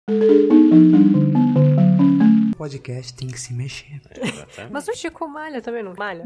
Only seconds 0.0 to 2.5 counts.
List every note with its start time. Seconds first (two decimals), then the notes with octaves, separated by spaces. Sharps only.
0.08 G#3 A4
0.21 A4
0.29 D4 G#4
0.50 B3 D#4
0.71 F3 D#4
0.93 G3 D4
1.14 D3
1.35 B3
1.56 D3
1.78 F#3
1.99 C#4
2.20 A3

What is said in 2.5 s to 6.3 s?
podcast tem que se mexer. Exatamente. mas o Chico malha também não malha?